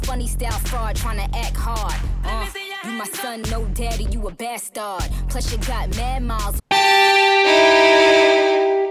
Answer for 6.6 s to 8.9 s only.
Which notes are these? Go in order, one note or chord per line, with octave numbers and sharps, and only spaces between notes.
G4 G5 A5
D#4 E4